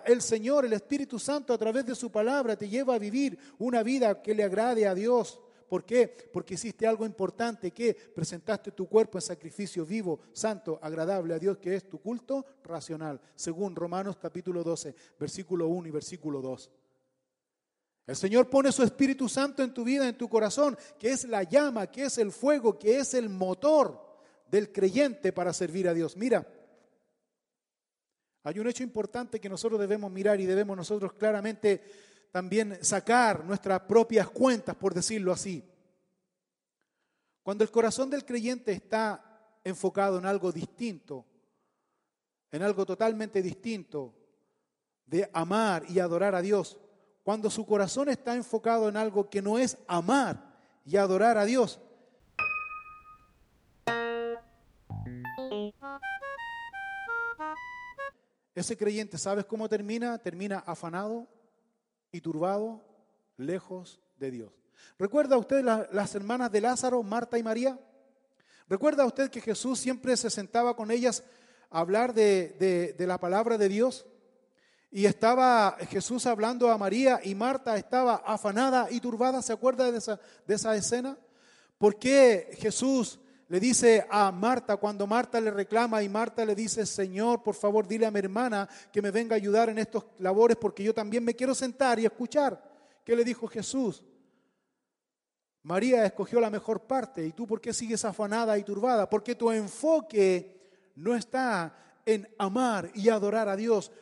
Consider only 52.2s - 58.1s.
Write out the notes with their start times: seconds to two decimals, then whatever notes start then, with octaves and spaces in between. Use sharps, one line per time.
52.39 D#6 D#7
53.87 A#3
54.90 G#1
55.06 B2
55.25 A5
55.38 C4
55.51 G#3
55.82 C#4
56.02 G5
56.22 C#5
56.38 A#5
56.73 G5
57.08 A#4
57.39 D#4
57.55 B5
57.98 C#5